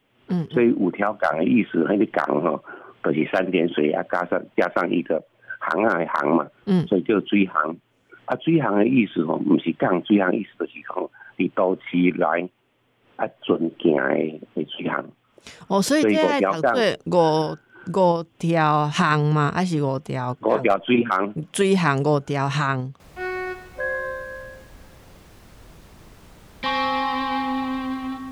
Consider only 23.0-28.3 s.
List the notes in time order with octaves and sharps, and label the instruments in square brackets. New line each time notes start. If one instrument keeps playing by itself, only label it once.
[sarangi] F#4
[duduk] C5 [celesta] D5 G#6
[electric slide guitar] C4 [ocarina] G#5 [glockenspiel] C#6 A#6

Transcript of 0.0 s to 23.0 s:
嗯，所以五条港的意思，那个港吼就是三点水啊，加上加上一个行啊行嘛，嗯所以叫水行。啊，水行的意思吼，毋是港水行意思，就是讲伫都市来啊船行的的水行。哦，所以这爱五条杠读做五五条巷嘛，还是五条五条水行，水行五条巷？